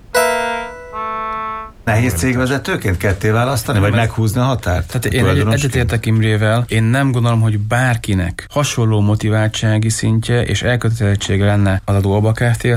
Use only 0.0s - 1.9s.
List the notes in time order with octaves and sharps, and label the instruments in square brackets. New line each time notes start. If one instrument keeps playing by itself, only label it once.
[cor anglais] A#3 [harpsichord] B4 E5
[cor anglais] A3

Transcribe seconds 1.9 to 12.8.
Ezt nehéz cégvezetőként ketté választani, vagy meghúzni a határt? Tehát én egy, egyetértek Imrével, én nem gondolom, hogy bárkinek hasonló motiváltsági szintje és elkötelezettsége lenne az adó Kft.